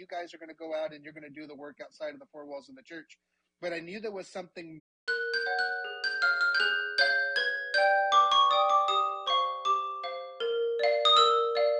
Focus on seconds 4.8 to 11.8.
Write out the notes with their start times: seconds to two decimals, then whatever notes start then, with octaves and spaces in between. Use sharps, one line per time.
5.08 A#4 F#6
5.34 G6
5.46 C#5 F#5
5.59 F#6
5.84 G#4
6.04 G6
6.22 C#5 F5 F6
6.41 F6
6.55 G6
6.60 G#4 F#6
6.98 C#5 F5 G6
7.36 B4 G#6
7.74 D5 G5 G6
8.12 B4 D6
8.32 C#6
8.50 D5 G5 D#6
8.69 D6
8.88 G4 D#6
9.27 C5 F5 C#6
9.65 G4 D6
10.03 C5 F5
10.40 A#4
10.79 D5 F5
11.05 D#6
11.17 A#4 E6
11.55 D5 F5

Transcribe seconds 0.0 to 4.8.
you guys are going to go out and you're going to do the work outside of the four walls of the church. But I knew there was something